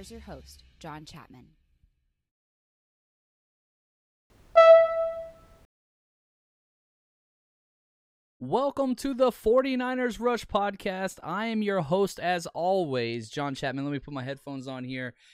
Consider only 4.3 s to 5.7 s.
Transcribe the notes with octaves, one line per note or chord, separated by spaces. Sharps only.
E5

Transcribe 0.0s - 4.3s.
Here's your host, John Chapman.